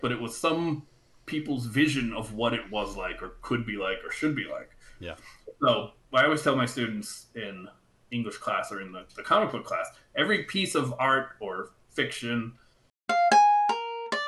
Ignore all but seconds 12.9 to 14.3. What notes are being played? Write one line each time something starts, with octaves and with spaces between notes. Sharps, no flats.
F5
G#5
A#4
D5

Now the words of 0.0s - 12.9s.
But it was some people's vision of what it was like, or could be like, or should be like. Yeah, So I always tell my students in English class or in the, the comic book class, every piece of art or fiction